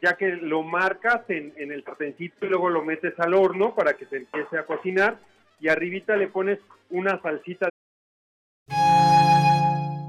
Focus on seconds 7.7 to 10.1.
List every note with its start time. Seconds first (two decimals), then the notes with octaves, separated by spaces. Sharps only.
8.72 D3 F3 G#5